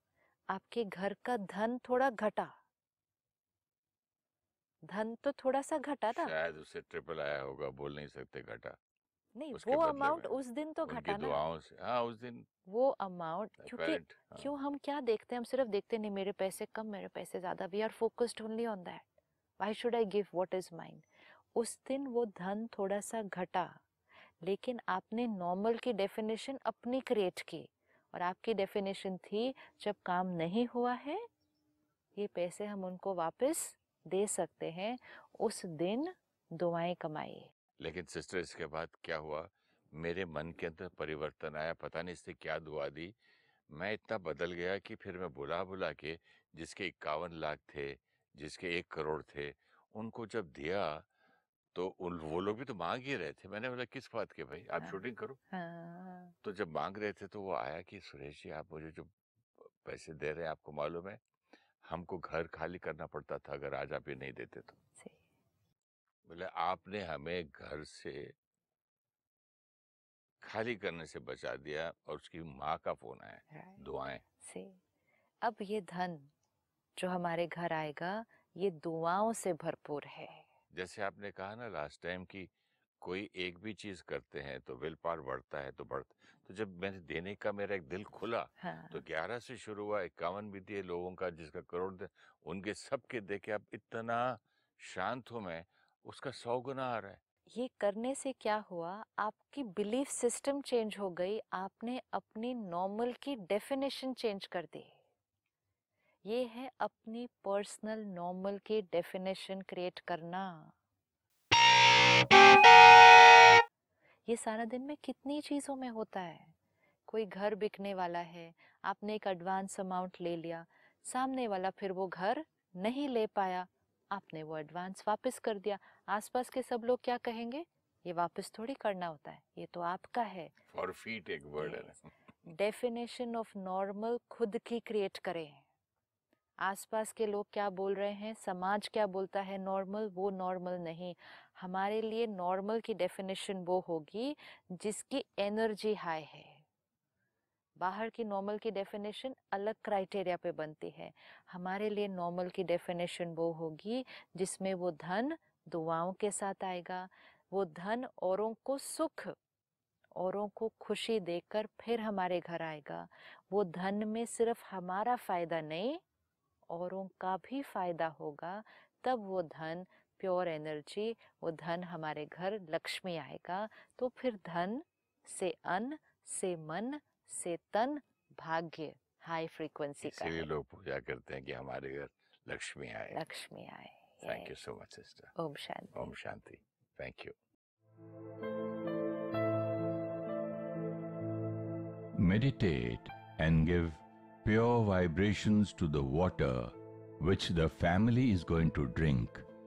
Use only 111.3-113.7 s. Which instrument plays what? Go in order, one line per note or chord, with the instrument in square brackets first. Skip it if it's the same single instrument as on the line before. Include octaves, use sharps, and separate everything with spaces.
[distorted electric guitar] B1 A#5
[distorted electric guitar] A3 C4 [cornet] G4 [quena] G#5
[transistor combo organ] A#4 [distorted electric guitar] E5 A#5 [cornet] F#5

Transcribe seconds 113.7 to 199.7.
ये सारा दिन में कितनी चीज़ों में होता है? कोई घर बिकने वाला है आपने एक एडवांस अमाउंट ले लिया सामने वाला फिर वो घर नहीं ले पाया आपने वो एडवांस वापस कर दिया। आसपास के सब लोग क्या कहेंगे? ये वापस थोड़ी करना होता है ये तो आपका है। फॉर फीट एक वर्ड है डेफिनेशन ऑफ़ नॉर्मल खुद की क्रिएट करें। आसपास के लोग क्या बोल रहे हैं? समाज क्या बोलता है? नॉर्मल? वो नॉर्मल नहीं। हमारे लिए नॉर्मल की डेफिनेशन वो होगी जिसकी एनर्जी हाई है। बाहर की नॉर्मल की डेफिनेशन अलग क्राइटेरिया पे बनती है। हमारे लिए नॉर्मल की डेफिनेशन वो होगी जिसमें वो धन दुआओं के साथ आएगा। वो धन औरों को सुख, औरों को खुशी देकर फिर हमारे घर आएगा। वो धन में सिर्फ़ हमारा फ़ायदा नहीं औरों का भी फ़ायदा होगा तब वो धन प्योर एनर्जी वो धन हमारे घर लक्ष्मी आएगा। तो फिर धन से अन्न से मन से तन भाग्य हाई फ्रीक्वेंसी का है। लोग पूजा करते हैं कि हमारे घर लक्ष्मी आए। लक्ष्मी आए thank you so much sister ओम शांति। ओम शांति। Thank you Meditate and give pure vibrations to the water which the family is going to drink